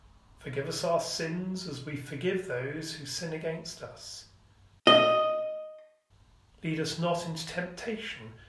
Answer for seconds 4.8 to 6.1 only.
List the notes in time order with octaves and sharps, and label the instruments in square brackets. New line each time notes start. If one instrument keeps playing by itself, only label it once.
[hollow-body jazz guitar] D#5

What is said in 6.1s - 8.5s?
Lead us not into temptation,